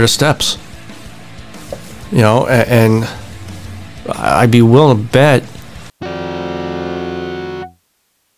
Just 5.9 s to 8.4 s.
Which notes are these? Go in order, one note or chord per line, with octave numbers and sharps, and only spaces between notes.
F2 F#4 D5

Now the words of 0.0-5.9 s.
the steps. You know, and I'd be willing to bet